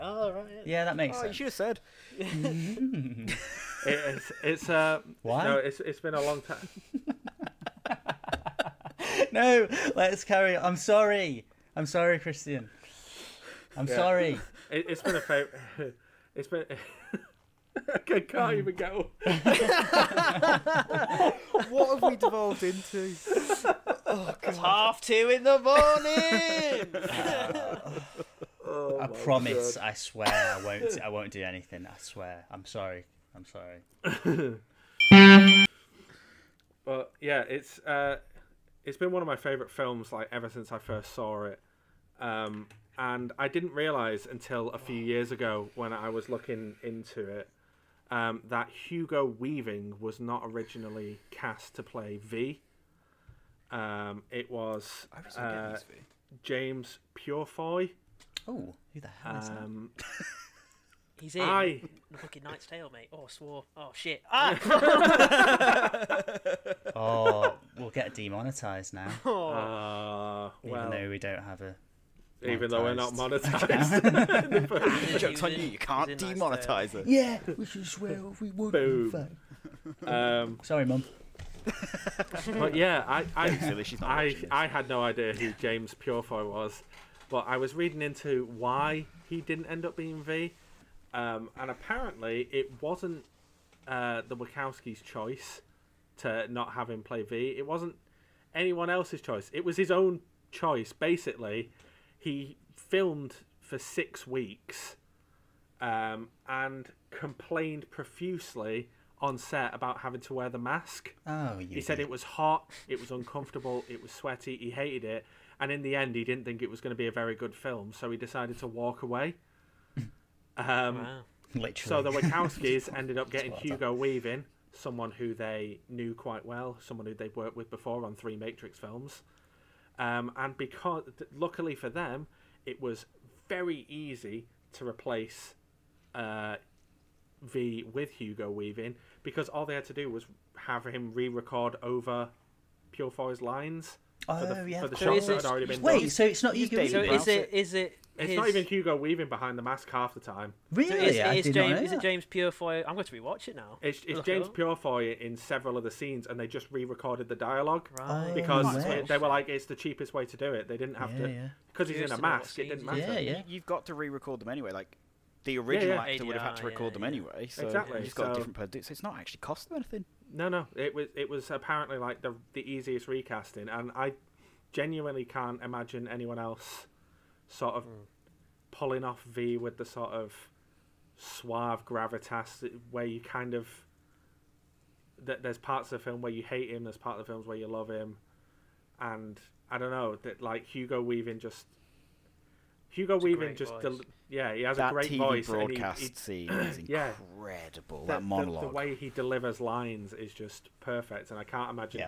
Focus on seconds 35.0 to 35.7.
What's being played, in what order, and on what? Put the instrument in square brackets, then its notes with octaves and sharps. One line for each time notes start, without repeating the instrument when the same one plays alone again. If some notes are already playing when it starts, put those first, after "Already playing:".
Already playing: [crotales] D7 G7
[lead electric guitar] G3
[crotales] D7 G7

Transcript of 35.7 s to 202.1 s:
But yeah, it's uh, it's been one of my favorite films like ever since I first saw it. Um, and I didn't realize until a few years ago when I was looking into it um, that Hugo Weaving was not originally cast to play V. Um, it was I was uh, V. James Purefoy. Oh, who the hell is that? Um, He's in I the fucking Knight's Tale, mate. Oh, swore. Oh shit. Ah. Oh, we'll get demonetized now. Oh. uh, Even well, though we don't have a even though we're not Monetized. monetized. Joke's on you. You can't he was in demonetize it. Yeah, we should swear if we would. Boom. um, Sorry, mum. but yeah, I I, Silly, she's not I. I had no idea who James Purefoy was, but I was reading into why he didn't end up being V, um, and apparently it wasn't uh, the Wachowskis' choice to not have him play V. It wasn't anyone else's choice. It was his own choice. Basically, he filmed for six weeks um, and complained profusely on set about having to wear the mask. Oh, you. He said it was hot, it was uncomfortable, it was sweaty, he hated it, and in the end, he didn't think it was going to be a very good film, so he decided to walk away. Um, Wow. literally. so the Wachowskis ended up getting Hugo Weaving, someone who they knew quite well, someone who they'd worked with before on three Matrix films. Um, and because, luckily for them, it was very easy to replace uh, V with Hugo Weaving because all they had to do was have him re-record over Purefoy's lines Oh, for Oh, the, yeah, for the of So shots that had already been Wait, done. so it's not Hugo David So Weaving? is it is it It's his, not even Hugo Weaving behind the mask half the time. Really? So is, I is did James not know is it. James Purefoy? I'm going to rewatch it now. It's, it's James it up. Purefoy in several of the scenes, and they just re-recorded the dialogue Right. Oh, oh because wow. it- they were like, it's the cheapest way to do it. They didn't have Yeah, to yeah. because he's in a to know what mask. It didn't matter. Yeah, yeah. You've got to re-record them anyway. Like the original yeah. actor would have had to record yeah, them yeah. anyway. So Exactly, You've just got so- a different person. So it's not actually cost them anything. No, no, it was it was apparently like the the easiest recasting, and I genuinely can't imagine anyone else sort of pulling off V with the sort of suave gravitas where you kind of that there's parts of the film where you hate him, there's part of the films where you love him, and I don't know that like Hugo Weaving just Hugo It's Weaving just del- yeah he has that a great TV voice and he- broadcast he- scene is incredible. the, that the- monologue. The, way he delivers lines is just perfect, and I can't imagine Yeah.